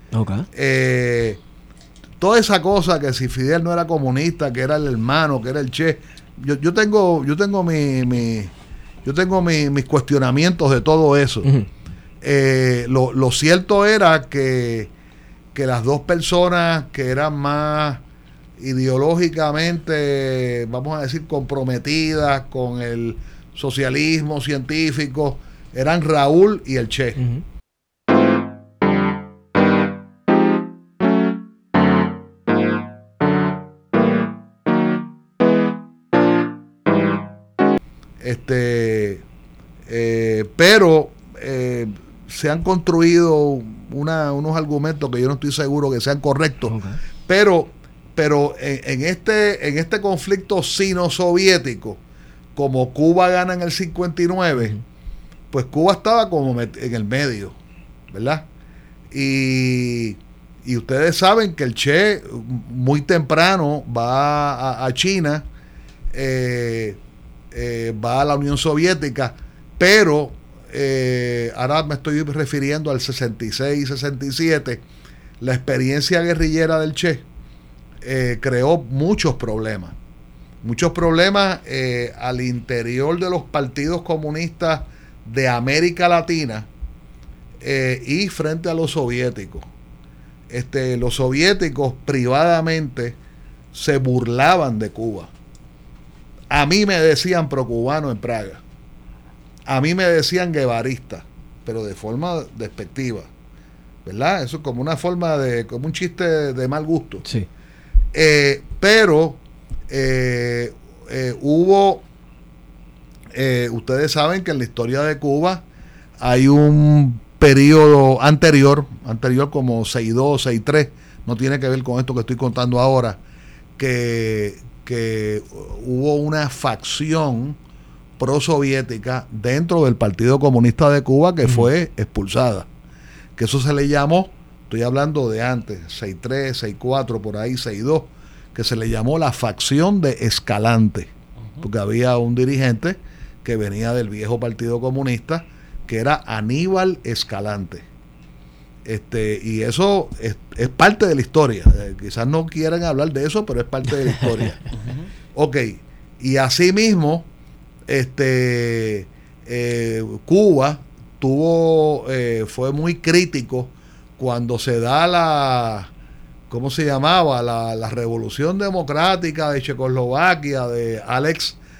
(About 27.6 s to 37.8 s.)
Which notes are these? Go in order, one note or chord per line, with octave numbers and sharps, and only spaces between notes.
G#2 E3 A3 C4 F4
F2 D3 G3
G2 D#3 G3 B3
F3 G#3 C4 D#4 G4
F#3 A3 C#4
F#2 D3 F#3 A3 C4
G#2 F3 A#3
F#2 D3 F#3
A2 E3 G3 A#3
D#3 F#3 A#3
E3 G#3 B3
A#2 F3 A#3 D4 F4
G#2 E3 G3
D#3 G#3 C#4 F#4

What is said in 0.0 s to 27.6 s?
Okay. Eh, toda esa cosa que si Fidel no era comunista, que era el hermano, que era el Che. Yo, yo tengo, yo tengo mi, mi yo tengo mis cuestionamientos de todo eso. Eh, lo, cierto era que, que las dos personas que eran más ideológicamente, vamos a decir, comprometidas con el socialismo científico, eran Raúl y el Che.